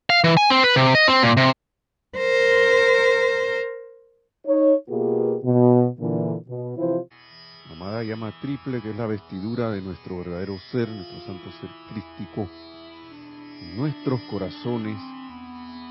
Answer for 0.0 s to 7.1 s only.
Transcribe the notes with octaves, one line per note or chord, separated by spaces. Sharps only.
F5
E3
G#5
C4
B4
C3
D#5
C4
A#2
C3
A#4 C5
D#4 C#5
B2 A#3 B3 F4 G4 G#4
B2
A#2 D3 E3
B2
C3 E3 F3 E4 F4 C5